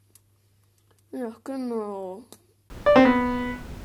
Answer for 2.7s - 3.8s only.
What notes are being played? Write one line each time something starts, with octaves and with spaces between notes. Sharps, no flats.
D5
C4
B3